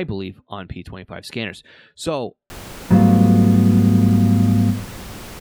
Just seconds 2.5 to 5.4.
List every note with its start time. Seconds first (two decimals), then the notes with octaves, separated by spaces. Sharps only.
2.91 G#2 F#3 G3 A3 B3 F4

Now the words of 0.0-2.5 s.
belief, on P25 scanners. So